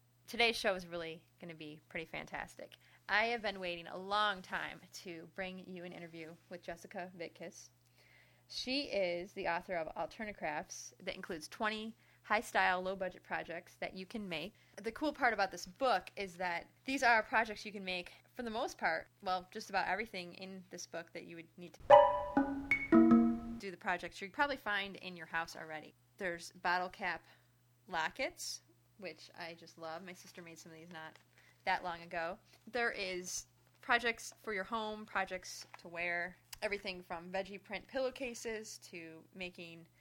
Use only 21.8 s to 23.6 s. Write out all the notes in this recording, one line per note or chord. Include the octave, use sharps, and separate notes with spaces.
C#5 D5 G#5 A#5 B5
C#4
C#7
A#3 E4
A#3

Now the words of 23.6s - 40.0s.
do the projects you'd probably find in your house already. There's bottle cap lockets, which I just love. My sister made some of these not that long ago. There is projects for your home, projects to wear, everything from veggie print pillowcases to making